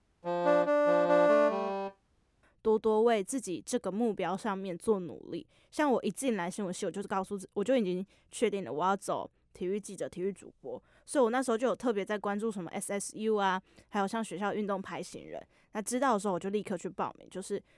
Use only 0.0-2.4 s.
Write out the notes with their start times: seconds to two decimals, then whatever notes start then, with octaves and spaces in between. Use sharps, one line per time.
0.25 F3
0.45 D4
0.66 D4
0.86 F3
1.08 D4
1.29 A3
1.50 G3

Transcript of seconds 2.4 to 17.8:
多多为自己这个目标上面做努力。像我一进来新闻系，我就是告诉自，我就已经确定了我要走体育记者、体育主播，所以我那时候就有特别在关注什么 SSU 啊，还有像学校运动排行人。那知道的时候，我就立刻去报名，就是